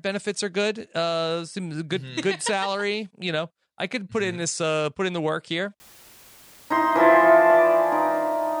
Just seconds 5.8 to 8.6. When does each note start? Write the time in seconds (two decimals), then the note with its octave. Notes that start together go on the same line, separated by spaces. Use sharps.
6.70 D#4 E4 C6
6.95 E3 F3 E5 A5
7.50 D5
7.92 D#4